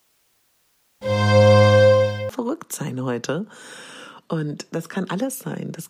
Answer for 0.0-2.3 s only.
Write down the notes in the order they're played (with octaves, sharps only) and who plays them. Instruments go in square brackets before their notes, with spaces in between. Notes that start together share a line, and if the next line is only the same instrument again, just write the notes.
[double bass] G#2 [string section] C5